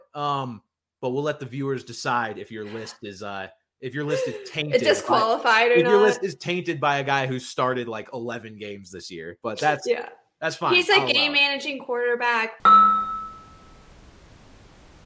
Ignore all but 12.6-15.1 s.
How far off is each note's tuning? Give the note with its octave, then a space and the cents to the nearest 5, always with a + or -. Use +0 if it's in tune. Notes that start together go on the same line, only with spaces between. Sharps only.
E6 -15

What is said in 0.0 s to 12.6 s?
Um, but we'll let the viewers decide if your list is uh if your list is tainted, disqualified or if not. your list is tainted by a guy who started like 11 games this year. But that's yeah. That's fine. He's a game managing quarterback.